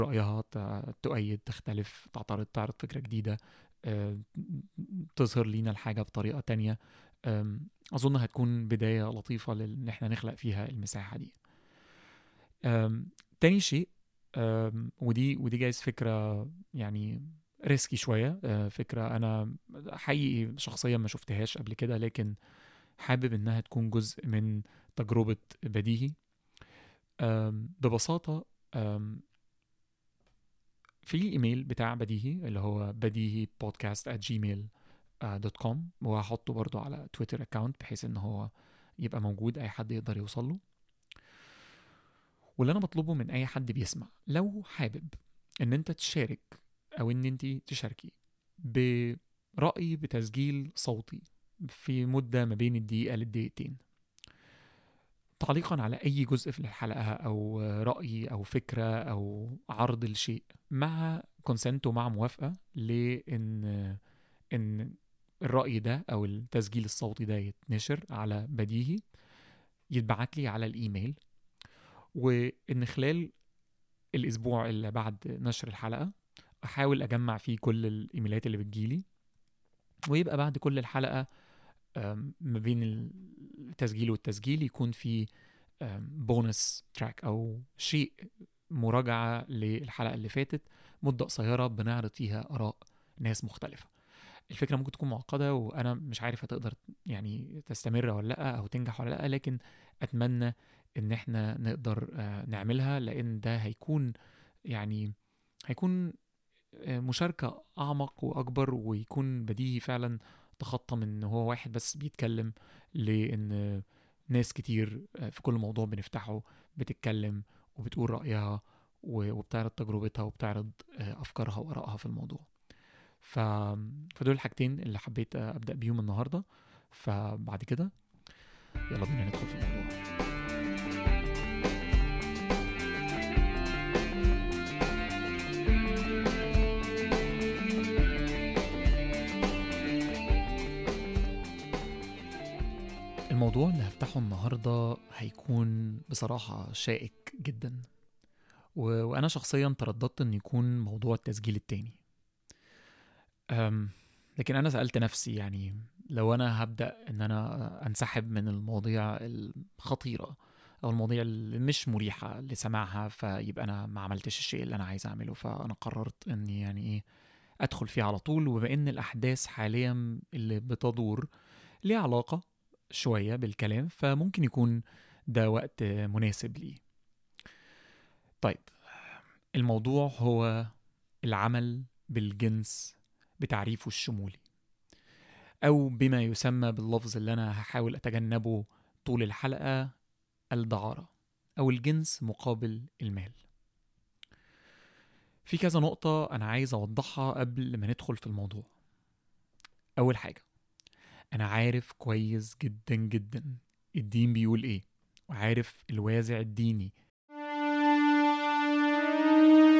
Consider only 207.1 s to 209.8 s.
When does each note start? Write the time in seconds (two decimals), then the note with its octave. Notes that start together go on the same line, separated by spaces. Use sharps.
207.28 D4
208.89 D#4
209.28 D#4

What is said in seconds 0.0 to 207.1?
رأيها تؤيد تختلف تعترض تعرض فكرة جديدة تظهر لينا الحاجة بطريقة تانية. أظن هتكون بداية لطيفة لأن إحنا نخلق فيها المساحة دي. تاني شيء ودي ودي جايز فكرة يعني ريسكي شوية. آه، فكرة أنا حقيقي شخصيا ما شفتهاش قبل كده لكن حابب إنها تكون جزء من تجربة بديهي. آم، في الإيميل بتاع بديهي اللي هو بديهي بودكاست at gmail dot com وهحطه برضو على تويتر account بحيث إن هو يبقى موجود أي حد يقدر يوصل له. واللي أنا بطلبه من أي حد بيسمع لو حابب إن أنت تشارك أو إن أنت تشاركي برأي بتسجيل صوتي في مدة ما بين الدقيقة للدقيقتين. تعليقا على أي جزء في الحلقة أو رأي أو فكرة أو عرض الشيء مع كونسنت ومع موافقة لإن إن الرأي ده أو التسجيل الصوتي ده يتنشر على بديهي يتبعت لي على الإيميل وإن خلال الأسبوع اللي بعد نشر الحلقة أحاول أجمع فيه كل الإيميلات اللي بتجيلي ويبقى بعد كل الحلقة ما بين التسجيل والتسجيل يكون في bonus track أو شيء مراجعة للحلقة اللي فاتت مدة قصيرة بنعرض فيها آراء ناس مختلفة. الفكرة ممكن تكون معقدة وأنا مش عارف هتقدر يعني تستمر ولا لأ أو تنجح ولا لأ لكن أتمنى إن إحنا نقدر آه، نعملها لأن ده هيكون يعني هيكون آه، مشاركة أعمق وأكبر ويكون بديهي فعلا تخطى من إن هو واحد بس بيتكلم لأن ناس كتير آه، في كل موضوع بنفتحه بتتكلم وبتقول رأيها وبتعرض تجربتها وبتعرض أفكارها وآرائها في الموضوع. ف... فدول الحاجتين اللي حبيت أبدأ بيهم النهاردة. فبعد كده يلا بينا ندخل في الموضوع. الموضوع اللي هفتحه النهاردة هيكون بصراحة شائك جدا. و... وأنا شخصيا ترددت إن يكون موضوع التسجيل التاني. أم... لكن أنا سألت نفسي يعني لو أنا هبدأ إن أنا أنسحب من المواضيع الخطيرة أو المواضيع اللي مش مريحة لسماعها فيبقى أنا ما عملتش الشيء اللي أنا عايز أعمله. فأنا قررت إني يعني إيه أدخل فيه على طول. وبما إن الأحداث حاليا اللي بتدور ليها علاقة شوية بالكلام فممكن يكون ده وقت مناسب ليه. طيب الموضوع هو العمل بالجنس بتعريفه الشمولي أو بما يسمى باللفظ اللي أنا هحاول أتجنبه طول الحلقة الدعارة أو الجنس مقابل المال. في كذا نقطة أنا عايز أوضحها قبل ما ندخل في الموضوع. أول حاجة أنا عارف كويس جدا جدا الدين بيقول إيه وعارف الوازع الديني